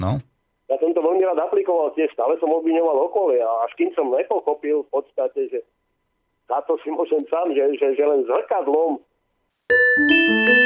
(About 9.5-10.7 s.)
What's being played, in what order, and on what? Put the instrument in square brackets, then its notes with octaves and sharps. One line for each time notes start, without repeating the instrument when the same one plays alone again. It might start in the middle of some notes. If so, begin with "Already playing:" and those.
[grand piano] B4 [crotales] A6
[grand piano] D4
[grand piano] E4 [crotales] E7 G7
[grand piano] A3
[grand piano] B3 [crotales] A6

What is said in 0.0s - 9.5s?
No? ja som to veľmi rád aplikoval tiež, stále som obviňoval okolie a až kým som nepochopil v podstate, že za to si môžem sám, že, že, že len zrkadlom